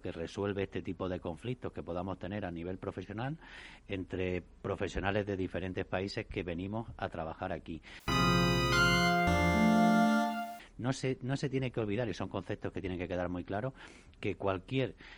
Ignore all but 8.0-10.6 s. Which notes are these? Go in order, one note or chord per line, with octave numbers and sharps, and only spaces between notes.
A#1 C3 F3 F4 G#4 B5 D#6
F5 C6 F#6
E2 D4
A3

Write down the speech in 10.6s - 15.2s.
No se, no se tiene que olvidar, y son conceptos que tienen que quedar muy claros, que cualquier